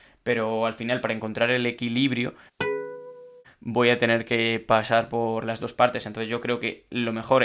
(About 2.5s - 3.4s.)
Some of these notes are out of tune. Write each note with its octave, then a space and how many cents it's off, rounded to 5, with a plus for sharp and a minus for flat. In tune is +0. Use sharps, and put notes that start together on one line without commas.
B4 +0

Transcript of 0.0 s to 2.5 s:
pero al final para encontrar el equilibrio